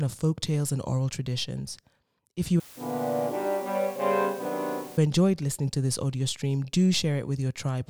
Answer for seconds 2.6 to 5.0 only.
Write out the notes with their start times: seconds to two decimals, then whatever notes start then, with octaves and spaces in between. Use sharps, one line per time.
2.77 A#2 D3 E3 B3
3.28 G3 D4 D#4 F#4 G4
3.61 G3 B3 C#5
3.96 C#3 G3 B3 C#4 C5
4.37 C3 D#3 F#3 B3 C4 D4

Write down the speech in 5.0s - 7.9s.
enjoyed listening to this audio stream, do share it with your tribe